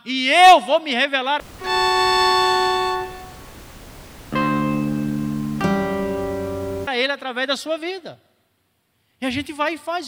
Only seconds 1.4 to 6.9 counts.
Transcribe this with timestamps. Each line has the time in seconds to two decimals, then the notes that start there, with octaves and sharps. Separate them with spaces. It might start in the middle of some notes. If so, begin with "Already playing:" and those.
1.62 F#4 A5
4.32 D2 C5
5.61 F#2 G3 G4